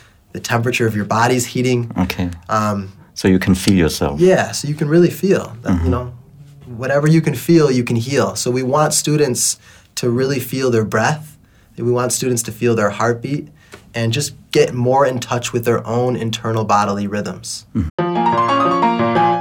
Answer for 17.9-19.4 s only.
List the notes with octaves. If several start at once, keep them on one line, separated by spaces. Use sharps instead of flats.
F3
A#3 G#5
A#5
A#2
C6
C#4 C#6
D#6
F3
C#6
A#3 A#5
A#2
F3 G#5